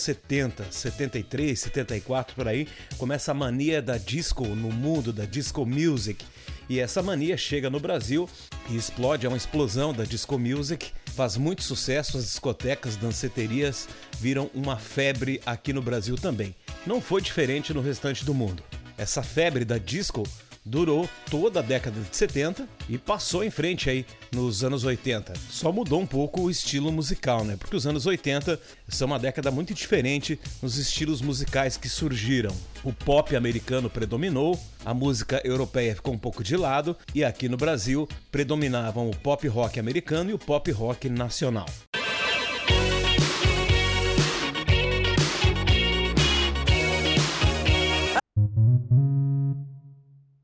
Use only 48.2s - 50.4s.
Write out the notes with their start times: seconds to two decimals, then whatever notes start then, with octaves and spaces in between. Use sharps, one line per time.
48.36 G#2
48.56 A2
48.67 B2
48.91 B2
48.97 C#3